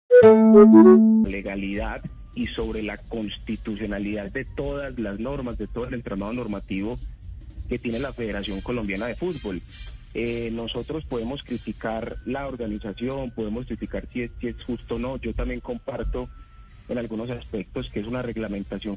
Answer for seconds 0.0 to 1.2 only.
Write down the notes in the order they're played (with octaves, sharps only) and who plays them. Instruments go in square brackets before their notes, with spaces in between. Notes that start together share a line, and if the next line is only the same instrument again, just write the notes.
[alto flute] B4
[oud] A3 [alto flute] A4
[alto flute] G#4
E4
F#4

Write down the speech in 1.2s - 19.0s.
legalidad y sobre la constitucionalidad de todas las normas, de todo el entramado normativo que tiene la Federación Colombiana de Fútbol. Eh, nosotros podemos criticar la organización, podemos criticar si es, si es justo o no. Yo también comparto en algunos aspectos que es una reglamentación